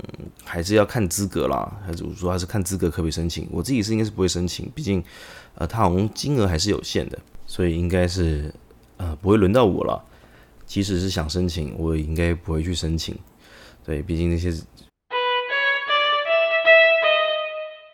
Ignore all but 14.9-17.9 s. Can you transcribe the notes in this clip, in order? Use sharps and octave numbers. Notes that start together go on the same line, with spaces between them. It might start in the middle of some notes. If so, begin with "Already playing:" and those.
B4
C#5
D5
E5
E5
D#5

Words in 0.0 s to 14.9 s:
还是要看资格啦，还是说还是看资格可不可以申请？我自己是应该是不会申请，毕竟，呃，它好像金额还是有限的，所以应该是呃不会轮到我了。即使是想申请，我也应该不会去申请。对，毕竟那些